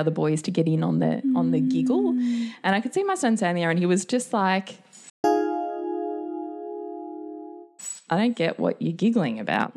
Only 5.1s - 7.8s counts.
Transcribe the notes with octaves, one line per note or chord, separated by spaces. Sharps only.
D#4 F4 G#4 F5 G#5